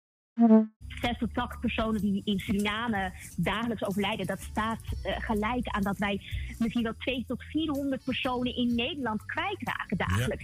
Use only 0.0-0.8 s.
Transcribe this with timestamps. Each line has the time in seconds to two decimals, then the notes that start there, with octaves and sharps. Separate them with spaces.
0.38 A#3
0.48 A3